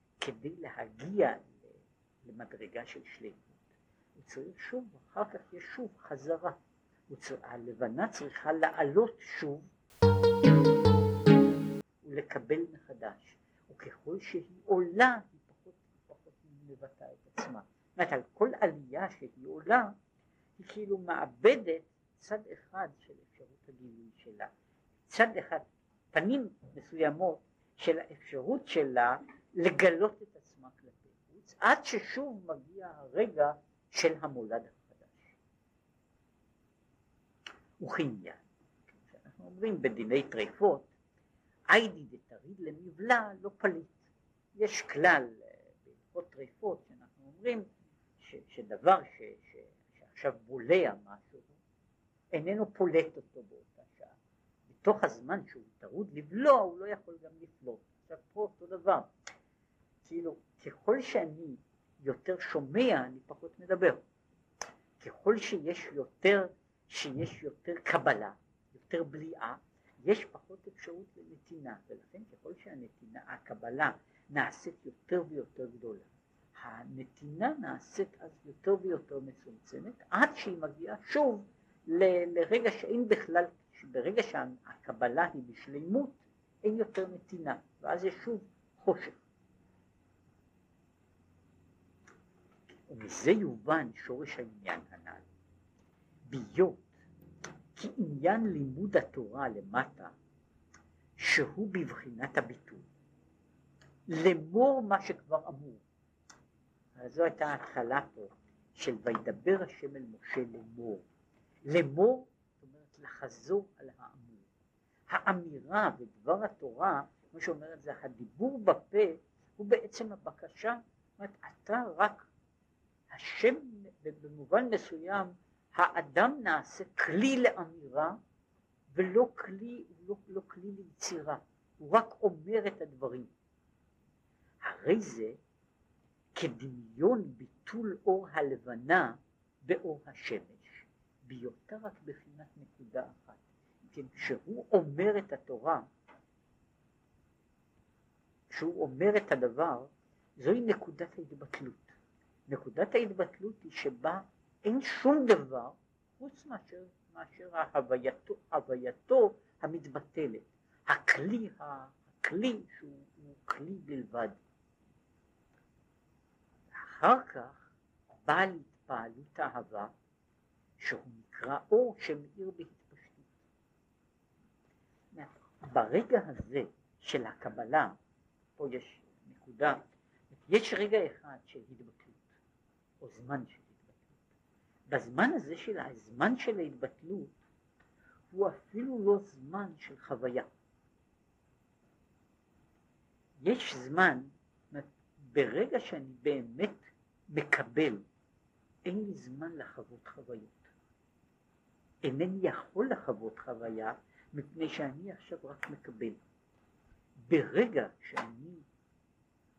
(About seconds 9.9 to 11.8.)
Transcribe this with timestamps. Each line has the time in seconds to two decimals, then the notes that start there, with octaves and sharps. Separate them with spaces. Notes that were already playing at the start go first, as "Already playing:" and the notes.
10.02 G2 A#4
10.23 A#4
10.43 D#3 G#3 C#4 B4
10.65 A#4
10.85 G2 A4
11.26 D#3 G#3 C#4 G#4